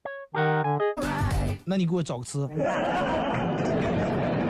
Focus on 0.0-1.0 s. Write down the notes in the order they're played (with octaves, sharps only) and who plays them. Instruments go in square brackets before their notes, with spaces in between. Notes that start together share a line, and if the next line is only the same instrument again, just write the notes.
[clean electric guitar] C#5
[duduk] D#3 [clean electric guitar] G4 A#4 F#5
[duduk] D3 [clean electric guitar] G#5
[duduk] G#4 [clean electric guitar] D#5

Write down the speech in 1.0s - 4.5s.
那你给我找个词。